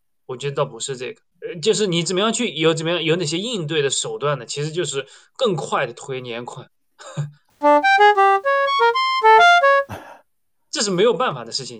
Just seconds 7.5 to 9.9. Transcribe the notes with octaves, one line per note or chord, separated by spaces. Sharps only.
D4
G5
G#4
G4
C#5
C#6
A#4
C6
A4
F5
C#5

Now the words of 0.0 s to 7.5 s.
我觉得倒不是这个，呃，就是你怎么样去有怎么样有哪些应对的手段呢？其实就是更快的推年款，